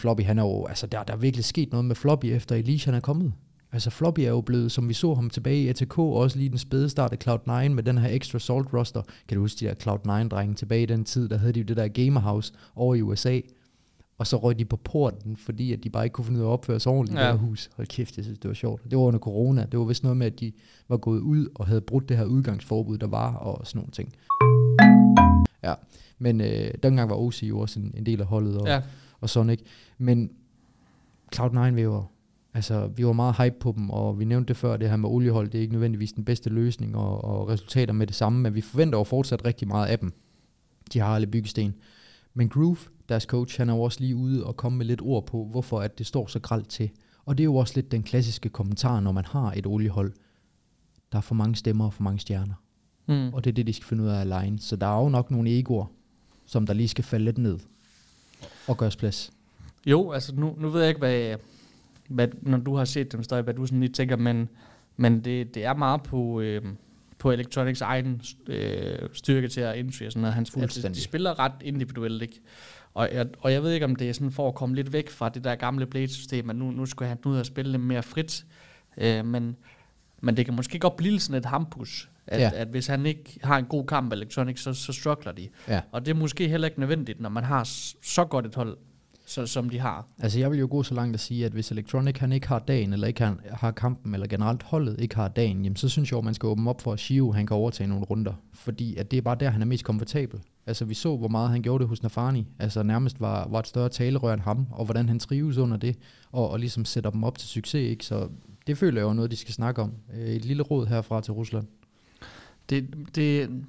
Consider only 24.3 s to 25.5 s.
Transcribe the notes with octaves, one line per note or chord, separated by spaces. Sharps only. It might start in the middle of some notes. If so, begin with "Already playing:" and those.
Already playing: C#6
B2
G#3 B3
E2 B5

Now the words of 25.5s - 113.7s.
Ja. Men øh, dengang var OC jo også en, en del af holdet, og, ja. og sådan ikke. Men Cloud9 vi var Altså, vi var meget hype på dem, og vi nævnte det før, det her med oliehold, det er ikke nødvendigvis den bedste løsning, og, og resultater med det samme, men vi forventer jo fortsat rigtig meget af dem. De har alle byggesten. Men Groove, deres coach, han er jo også lige ude og komme med lidt ord på, hvorfor at det står så gralt til. Og det er jo også lidt den klassiske kommentar, når man har et oliehold. Der er for mange stemmer og for mange stjerner. Mm. Og det er det, de skal finde ud af alene. Så der er jo nok nogle egoer, som der lige skal falde lidt ned og gøres plads. Jo, altså nu, nu ved jeg ikke, hvad, hvad, når du har set dem stadig, hvad du sådan lige tænker, men, men det, det er meget på, øh, på Electronics egen øh, styrke til at indfri sådan noget. Han, altså, de spiller ret individuelt, ikke? Og jeg, og jeg ved ikke, om det er sådan for at komme lidt væk fra det der gamle Blade-system, at nu, nu skal han ud og spille lidt mere frit. Øh, men, men det kan måske godt blive sådan et hampus, at, ja. at hvis han ikke har en god kamp Electronics, så, så struggler de. Ja. Og det er måske heller ikke nødvendigt, når man har så godt et hold så, som de har. Altså jeg vil jo gå så langt at sige, at hvis Electronic han ikke har dagen, eller ikke har, har kampen, eller generelt holdet ikke har dagen, jamen så synes jeg, at man skal åbne op for, at Shio han kan overtage nogle runder. Fordi at det er bare der, han er mest komfortabel. Altså vi så, hvor meget han gjorde det hos Nafani. Altså nærmest var, var et større talerør end ham, og hvordan han trives under det, og, og ligesom sætter dem op til succes. Ikke? Så det føler jeg jo noget, de skal snakke om. Øh, Et lille råd herfra til Rusland. Det, det,